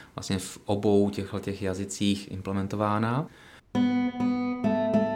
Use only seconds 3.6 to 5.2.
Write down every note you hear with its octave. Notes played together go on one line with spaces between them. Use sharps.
B3
B3
A3
A3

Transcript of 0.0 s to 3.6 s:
vlastně v obou těchto těch jazycích implementována.